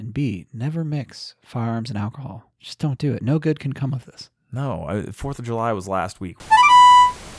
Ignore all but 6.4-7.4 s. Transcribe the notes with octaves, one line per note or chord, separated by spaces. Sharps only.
A5
B5
D6
B5